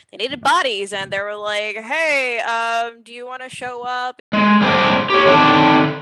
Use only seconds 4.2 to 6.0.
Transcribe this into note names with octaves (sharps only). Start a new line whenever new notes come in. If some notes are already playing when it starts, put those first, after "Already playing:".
G#3
G3 G#3 C4 D4 C5
G4 C#5
D3 D#3 C4 D4 A5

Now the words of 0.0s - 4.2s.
they needed bodies, and they were like, "Hey, um, do you want to show up